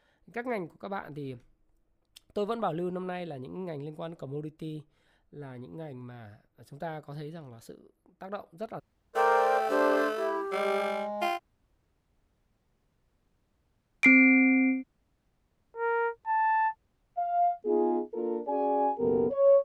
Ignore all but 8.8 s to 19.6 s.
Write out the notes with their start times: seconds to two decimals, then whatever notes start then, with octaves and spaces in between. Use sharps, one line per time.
9.16 A3 A#4 C5 D5 G5
9.70 D4 G4 C5
10.17 E4 G4
10.52 G3 G#3
11.21 F4 G5
14.03 C4 C7 D7
15.77 A#4
16.27 A5
17.18 F5
17.65 B3 D#4 F4 G#4
18.14 A#3 D4 F4 A4 A#4
18.47 C#4 F#4 G#4 D5 G#5
18.98 F#1 B1 B3 G4 A4 A#4
19.30 C#5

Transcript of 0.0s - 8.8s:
Các ngành của các bạn thì tôi vẫn bảo lưu năm nay là những ngành liên quan commodity là những ngành mà chúng ta có thấy rằng là sự tác động rất là